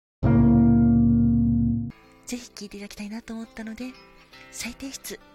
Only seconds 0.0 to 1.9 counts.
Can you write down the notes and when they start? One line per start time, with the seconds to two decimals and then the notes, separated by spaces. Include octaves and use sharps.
0.23 C2 A2 C#3 A#3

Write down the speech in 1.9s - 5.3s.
ぜひ聞いていただきたいなと思ったので、再提出